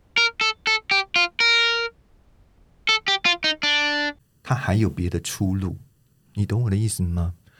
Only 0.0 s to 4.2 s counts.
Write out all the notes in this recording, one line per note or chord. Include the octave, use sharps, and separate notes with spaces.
A#4
A4
A4
G4
F4
A#4
A4
G4
F4
D#4
D4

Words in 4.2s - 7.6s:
他还有别的出路。你懂我的意思吗？